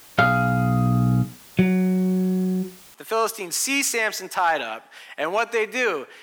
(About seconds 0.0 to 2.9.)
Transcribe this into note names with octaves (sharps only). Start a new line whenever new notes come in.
B1 G#4 F5
F#3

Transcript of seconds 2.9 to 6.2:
The Philistines see Samson tied up, and what they do